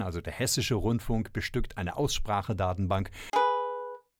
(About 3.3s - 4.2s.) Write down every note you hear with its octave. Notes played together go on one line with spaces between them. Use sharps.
G#4 B4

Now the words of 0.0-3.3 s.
Also der hessische Rundfunk bestückt eine Aussprachedatenbank,